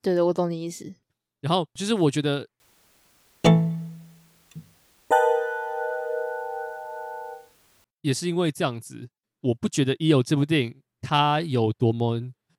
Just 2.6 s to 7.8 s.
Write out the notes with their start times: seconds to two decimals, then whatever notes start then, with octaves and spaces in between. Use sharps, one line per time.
3.45 A1 E3 A3 A4 C#6
5.11 A#4 B4 D#5 G5 A5 F#6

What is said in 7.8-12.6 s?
也是因为这样子，我不觉得《EO》这部电影它有多么。